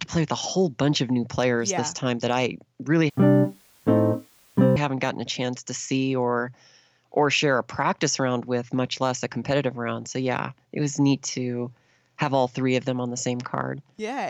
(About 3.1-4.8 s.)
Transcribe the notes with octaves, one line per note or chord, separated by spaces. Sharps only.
C3 G3 D4
A2 A3 C4 D#4
C3 G3 C4